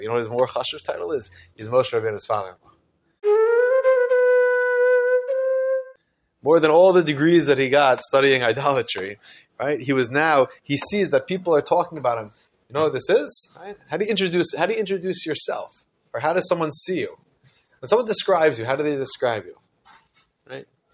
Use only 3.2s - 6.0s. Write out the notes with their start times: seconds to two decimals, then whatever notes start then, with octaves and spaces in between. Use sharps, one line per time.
3.24 G#4
3.35 A4
3.47 A#4
3.58 B4
3.70 C5
3.84 C5
3.97 B4
4.09 C5
4.13 B4
5.28 C#5
5.32 C5